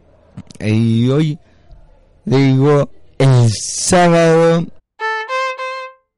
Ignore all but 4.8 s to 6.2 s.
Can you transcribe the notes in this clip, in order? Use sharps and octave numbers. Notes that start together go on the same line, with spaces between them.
A4
C5
C5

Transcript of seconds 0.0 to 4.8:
y hoy, digo, el sábado,